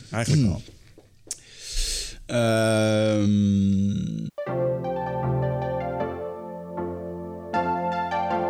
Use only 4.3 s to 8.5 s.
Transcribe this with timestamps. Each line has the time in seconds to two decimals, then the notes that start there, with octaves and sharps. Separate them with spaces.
4.38 D5
4.46 D2 C3 F3 A3 G4 C5
4.84 G5
4.96 A5
5.06 D5 G5
5.23 D2 C3 F3 A3 G4
5.42 D5 G5
5.62 D5 G5
5.80 C5 F5
6.00 F2 F3 A3 A4 D5
6.77 F2 F3 A3
7.53 F2 F3 A3 F5 A5
7.92 F5 A5
8.11 D5 G5
8.30 F3 A3 C5 F5